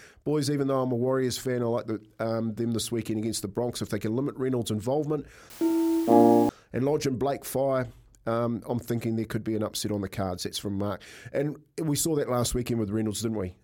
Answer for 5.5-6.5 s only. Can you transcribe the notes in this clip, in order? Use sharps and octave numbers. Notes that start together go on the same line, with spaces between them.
E4
A#2 C4 D4 G#5